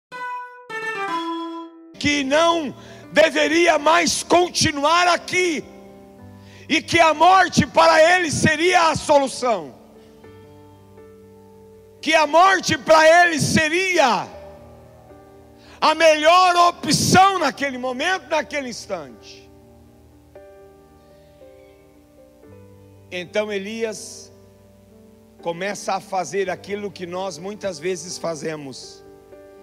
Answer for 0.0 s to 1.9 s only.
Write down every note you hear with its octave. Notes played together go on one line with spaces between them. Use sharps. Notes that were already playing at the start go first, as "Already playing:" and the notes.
B4
A4
A4
G4
E4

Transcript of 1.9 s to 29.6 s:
que não deveria mais continuar aqui, e que a morte para ele seria a solução que a morte para ele seria a melhor opção naquele momento, naquele instante. Então Elias começa a fazer aquilo que nós muitas vezes fazemos.